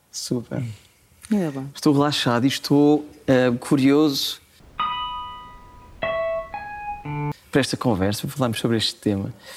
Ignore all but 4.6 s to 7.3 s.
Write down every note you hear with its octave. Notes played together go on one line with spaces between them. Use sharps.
B5 D#6
E5 C#6
G#5
D3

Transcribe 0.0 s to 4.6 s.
Super. Ainda bem. Estou relaxado e estou eh, curioso